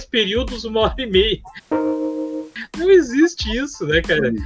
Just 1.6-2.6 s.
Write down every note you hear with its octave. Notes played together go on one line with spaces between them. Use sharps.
D#4 A#4 C5